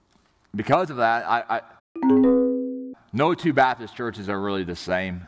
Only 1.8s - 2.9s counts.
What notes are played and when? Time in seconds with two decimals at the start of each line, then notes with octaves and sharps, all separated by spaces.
1.96 E4
2.03 C4
2.10 G#4
2.17 C4
2.24 B4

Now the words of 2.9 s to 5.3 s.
no two Baptist churches are really the same.